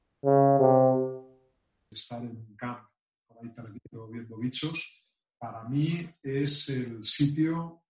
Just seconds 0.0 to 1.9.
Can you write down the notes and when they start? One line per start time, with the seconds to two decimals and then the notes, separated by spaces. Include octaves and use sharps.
0.24 C#3
0.59 C3